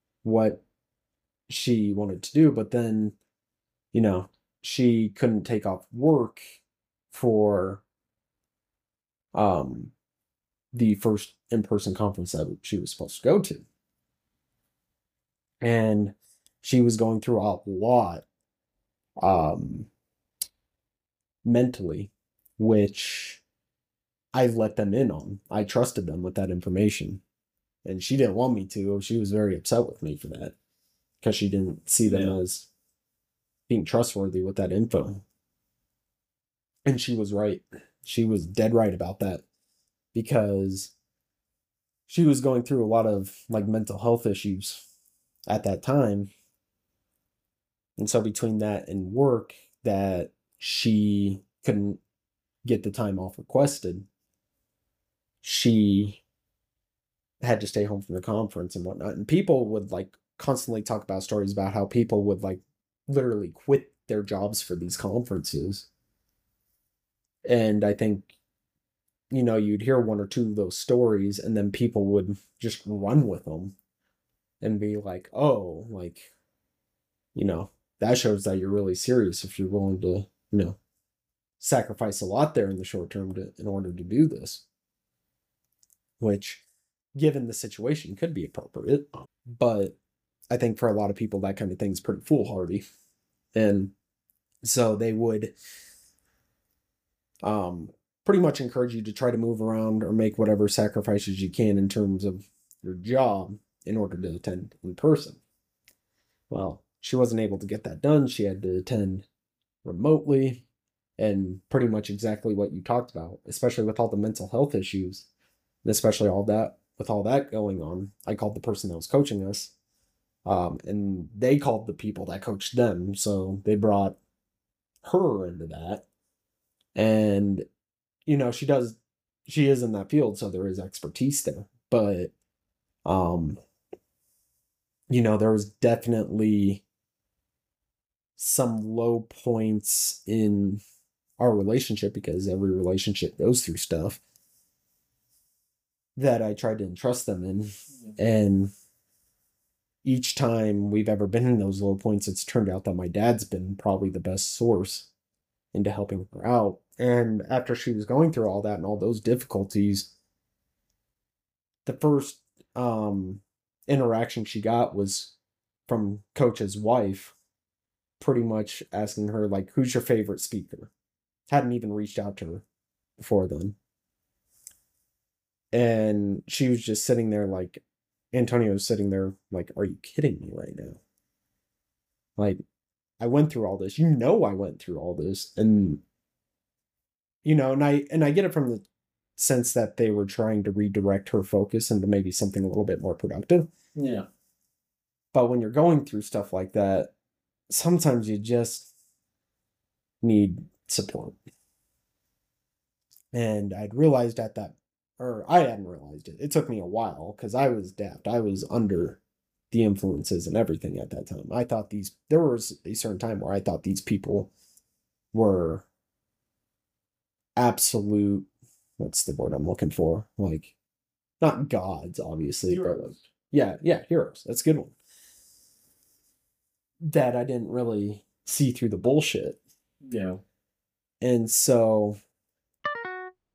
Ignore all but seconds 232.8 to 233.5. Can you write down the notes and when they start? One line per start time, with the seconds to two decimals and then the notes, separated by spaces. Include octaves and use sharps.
232.85 D5
232.95 A#4
233.05 F#4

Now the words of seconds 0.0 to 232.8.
what she wanted to do but then you know she couldn't take off work for um the first in-person conference that she was supposed to go to and she was going through a lot um mentally which I've let them in on. I trusted them with that information. And she didn't want me to. She was very upset with me for that because she didn't see them Yeah. as being trustworthy with that info. And she was right. She was dead right about that because she was going through a lot of like mental health issues at that time. And so between that and work that she couldn't get the time off requested, she had to stay home from the conference and whatnot. And people would like constantly talk about stories about how people would like literally quit their jobs for these conferences. And I think, you know, you'd hear one or two of those stories and then people would just run with them and be like, oh, like, you know, that shows that you're really serious if you're willing to, you know, sacrifice a lot there in the short term to, in order to do this. Which, given the situation, could be appropriate. But I think for a lot of people, that kind of thing is pretty foolhardy. And so they would um, pretty much encourage you to try to move around or make whatever sacrifices you can in terms of your job in order to attend in person. Well, she wasn't able to get that done. She had to attend remotely and pretty much exactly what you talked about, especially with all the mental health issues, and especially all that with all that going on. I called the person that was coaching us, um, and they called the people that coached them. So they brought her into that, and you know she does, she is in that field, so there is expertise there, but um you know, there was definitely some low points in our relationship because every relationship goes through stuff that I tried to entrust them in. And each time we've ever been in those low points, it's turned out that my dad's been probably the best source into helping her out. And after she was going through all that and all those difficulties, the first um interaction she got was from coach's wife pretty much asking her like who's your favorite speaker hadn't even reached out to her before then and she was just sitting there like antonia was sitting there like are you kidding me right now like i went through all this you know i went through all this and you know and i and i get it from the sense that they were trying to redirect her focus into maybe something a little bit more productive. Yeah. But when you're going through stuff like that, sometimes you just need support. And I'd realized at that, or I hadn't realized it. It took me a while because I was daft. I was under the influences and everything at that time. I thought these, there was a certain time where I thought these people were absolute what's the word I'm looking for? Like, not gods, obviously, heroes. but like, yeah, yeah, heroes. That's a good one. That I didn't really see through the bullshit. Yeah. And so,